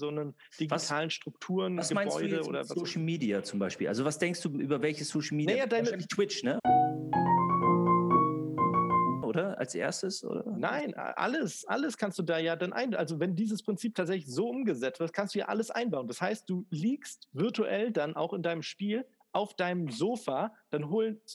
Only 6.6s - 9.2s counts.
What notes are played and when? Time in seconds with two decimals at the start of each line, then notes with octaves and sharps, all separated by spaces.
6.64 C3 D#3 F#5
7.13 C3 F3 G#5
7.26 A#5
7.37 C6
7.49 C#6
7.61 A#2 C6
7.67 F3
7.86 C6
8.10 C3 D#3 C#6
8.58 A#2 C6
8.61 F3
8.74 C#6
8.90 C6
9.06 C3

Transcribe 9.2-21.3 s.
Oder? Als erstes? Oder? Nein, alles, alles kannst du da ja dann ein. Also wenn dieses Prinzip tatsächlich so umgesetzt wird, kannst du ja alles einbauen. Das heißt, du liegst virtuell dann auch in deinem Spiel auf deinem Sofa, dann holst